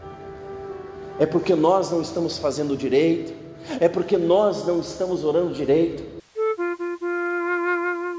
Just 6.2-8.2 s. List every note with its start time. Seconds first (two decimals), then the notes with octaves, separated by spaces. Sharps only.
6.36 A4
6.57 F4
6.78 F4
7.00 F4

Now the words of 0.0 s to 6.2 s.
É porque nós não estamos fazendo direito, é porque nós não estamos orando direito,